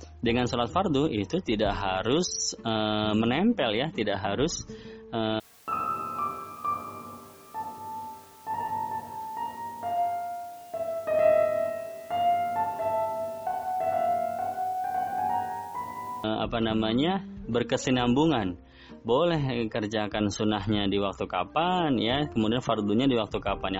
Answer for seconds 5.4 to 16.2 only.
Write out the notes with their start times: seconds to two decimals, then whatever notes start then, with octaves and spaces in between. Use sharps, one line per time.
5.68 E6
5.72 D#6
6.18 D6
6.65 D6
7.54 A5
8.47 A5
8.54 A#5
8.60 A5
8.91 A5
9.37 A#5
9.83 F5
10.74 E5
11.07 D#5
11.19 E5
12.10 F5
12.56 A5
12.79 E5
13.47 F#5
13.80 E5
13.92 F5
14.39 F#5
14.84 G5
14.94 F#5
15.07 G5
15.18 G#5
15.29 A#5
15.75 B5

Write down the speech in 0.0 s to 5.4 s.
dengan sholat fardu itu tidak harus e, menempel ya, tidak harus e,